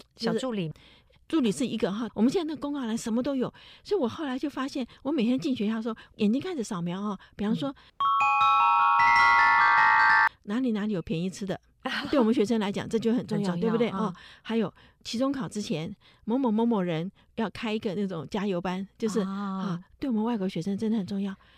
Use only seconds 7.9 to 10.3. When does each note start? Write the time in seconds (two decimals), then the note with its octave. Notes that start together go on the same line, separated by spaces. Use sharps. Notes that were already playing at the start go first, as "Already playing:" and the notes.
8.00 C#6 E6
8.20 G#5 D#7
8.41 C#6 E6
8.60 A#5
8.79 C#6 F6
8.99 A#5 B6
9.07 C7
9.16 B6
9.19 C#6 F6
9.39 A5 A6
9.59 D6 G6
9.77 A5 A#6
9.97 D6 G6
10.10 A6